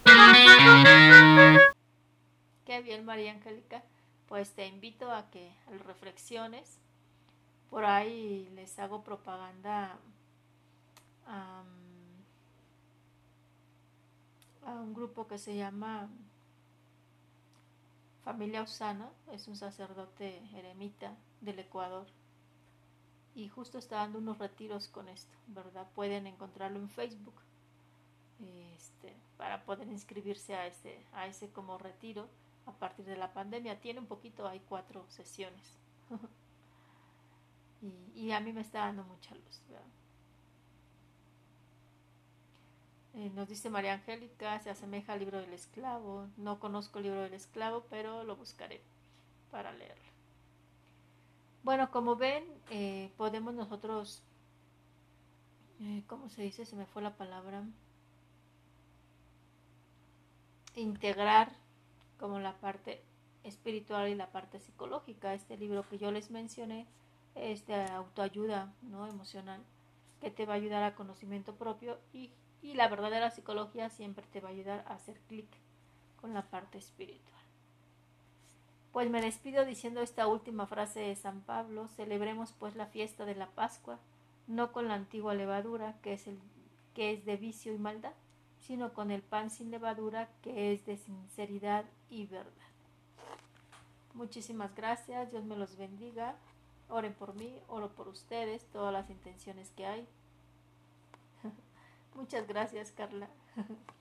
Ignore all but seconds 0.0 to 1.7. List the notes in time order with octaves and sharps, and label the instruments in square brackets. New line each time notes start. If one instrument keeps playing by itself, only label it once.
[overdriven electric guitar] A#3 [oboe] B4
[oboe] G#4
F#4
[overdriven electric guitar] B3
[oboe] F#4
[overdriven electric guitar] C#3
[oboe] A#4
[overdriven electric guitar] D#3 [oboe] C#5
[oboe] B4
C#5
C#5